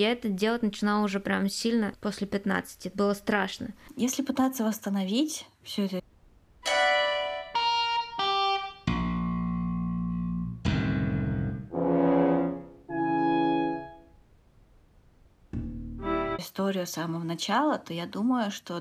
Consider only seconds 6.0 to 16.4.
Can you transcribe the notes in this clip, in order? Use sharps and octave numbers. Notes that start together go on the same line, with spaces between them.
D5 E5 F#5 B5
A#4
G4
A#1
D1 C2 F#2 D#3
E2 C#3 F3
C#3 E3 E4 G#5
D#1
G3 E4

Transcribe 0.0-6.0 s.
я это делать начинала уже прям сильно после 15. Это было страшно. Если пытаться восстановить всю эту